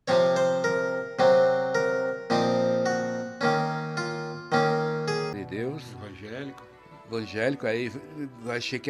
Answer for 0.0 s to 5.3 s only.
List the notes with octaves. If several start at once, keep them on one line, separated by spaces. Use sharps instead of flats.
C3 F3 C4 C#5
C5
A#4
C3 F#3 C4
A#4
A#2 F3 C4 D#4
F#4
D#3 A#3 C#4
F4
D#3 A#3 C#4
G#4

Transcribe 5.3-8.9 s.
de Deus. Evangélico. Evangélico, aí achei que